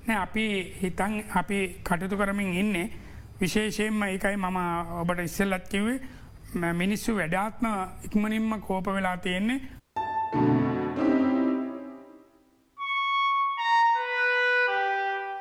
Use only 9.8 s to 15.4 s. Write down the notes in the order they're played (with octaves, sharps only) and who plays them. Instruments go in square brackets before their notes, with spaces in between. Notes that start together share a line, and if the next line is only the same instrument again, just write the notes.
[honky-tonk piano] A5
F2 B2 D3 A3
C4 C#4 D#4 E4 G4
[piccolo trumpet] C#6
A#5
B4
G4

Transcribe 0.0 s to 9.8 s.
අපි හිතන් අපි කටයුතු කරමින් ඉන්නේ විශේෂයෙන්ම එකයි මම ඔබට ඉස්සල්ලත් කිවේ මිනිස්සු වැඩාත්ම ඉක්මනින්ම කෝප වෙලා තියෙන්නේ